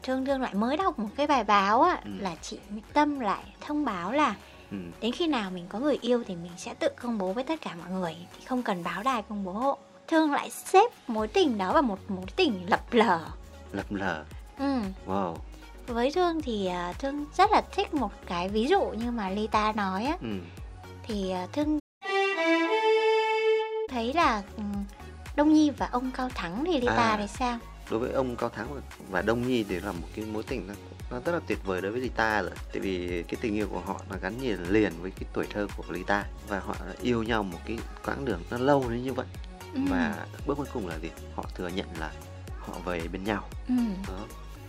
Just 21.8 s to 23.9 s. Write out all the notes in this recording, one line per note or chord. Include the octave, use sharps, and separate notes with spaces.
G4
E4
A4